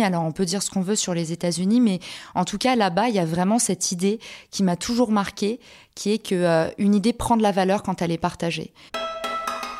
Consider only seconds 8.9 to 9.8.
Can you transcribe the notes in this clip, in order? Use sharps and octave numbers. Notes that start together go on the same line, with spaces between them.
E5
E5
D#6
D#6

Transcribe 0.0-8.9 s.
Alors, on peut dire ce qu'on veut sur les États-Unis, mais en tout cas, là-bas, il y a vraiment cette idée qui m'a toujours marqué, qui est que euh, une idée prend de la valeur quand elle est partagée.